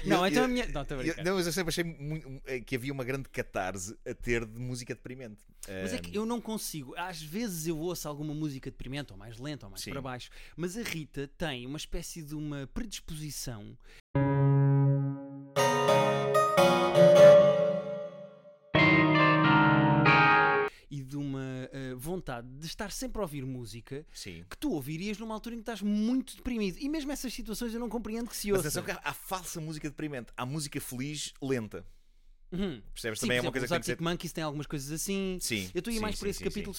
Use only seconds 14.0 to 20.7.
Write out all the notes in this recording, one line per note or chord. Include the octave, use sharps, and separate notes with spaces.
C#3
C#3 B3 C5 A#5
C#3 G#3 D#4
D#5
F#3 B3 C#4 F4 F#5 G#5
D3 F3
G2 D3 G3 C4 C#4
D#3 F#3 E4 D#5 C6 C#6
C5 D5
C#2 D3 A#4
G#4 A#4 C#5 G5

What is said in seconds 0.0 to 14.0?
Não, Eu- então a minha. Não, estou a Eu- não, mas eu sempre achei mu- eh, que havia uma grande catarse a ter de música deprimente. Mas é que eu não consigo. Às vezes eu ouço alguma música deprimente, ou mais lenta, ou mais Sim. para baixo. Mas a Rita tem uma espécie de uma predisposição